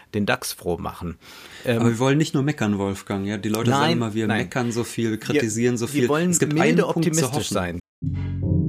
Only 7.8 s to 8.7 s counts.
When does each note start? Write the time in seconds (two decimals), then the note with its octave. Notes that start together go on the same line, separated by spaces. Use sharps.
8.02 F#1
8.42 F2 C3 D#3 F#3